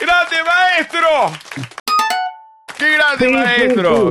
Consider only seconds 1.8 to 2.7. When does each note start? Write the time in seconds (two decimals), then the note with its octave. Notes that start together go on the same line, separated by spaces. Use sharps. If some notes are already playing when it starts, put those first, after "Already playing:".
1.88 D#6
1.99 A5
2.10 F#5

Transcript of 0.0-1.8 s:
¡Grande maestro!